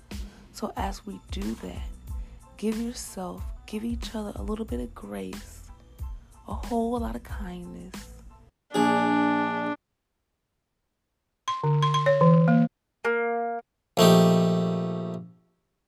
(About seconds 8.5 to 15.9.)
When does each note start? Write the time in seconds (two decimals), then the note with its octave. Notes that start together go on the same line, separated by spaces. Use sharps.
8.74 A#1 D4 G#4
11.48 C6
11.64 D3
11.83 C6
11.94 C6
12.06 C#5
12.21 E3
12.48 A#3
13.05 A#3
13.97 A#1 A3 D#4 G4